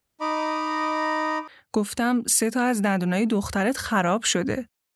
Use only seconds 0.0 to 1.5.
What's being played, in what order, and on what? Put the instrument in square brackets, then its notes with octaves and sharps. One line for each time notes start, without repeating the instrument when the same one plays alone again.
[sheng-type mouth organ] D#4 D#5 A#5 B5 D6